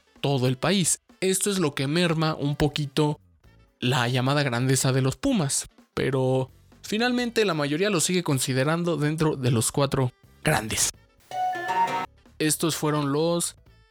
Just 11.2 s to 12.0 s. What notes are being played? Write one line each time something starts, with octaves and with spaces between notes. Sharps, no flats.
F#5
F4
F#3 G3 A#5
D#3 F#3 B3 C4